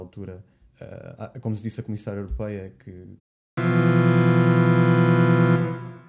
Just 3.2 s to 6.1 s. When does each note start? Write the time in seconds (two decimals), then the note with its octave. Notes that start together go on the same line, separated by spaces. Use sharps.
3.57 B2 E3 F3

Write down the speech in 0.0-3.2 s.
altura, uh, como nos disse a Comissária Europeia, que,